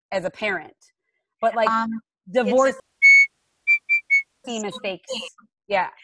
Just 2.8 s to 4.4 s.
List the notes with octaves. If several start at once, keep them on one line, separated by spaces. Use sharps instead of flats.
C#7
D7
D7
C#7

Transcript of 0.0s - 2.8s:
as a parent but like Um, divorcee